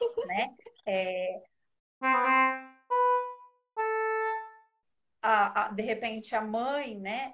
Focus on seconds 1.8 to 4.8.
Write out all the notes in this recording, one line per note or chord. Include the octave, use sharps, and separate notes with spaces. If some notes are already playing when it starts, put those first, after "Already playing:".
C4
B3
C4
B4
A4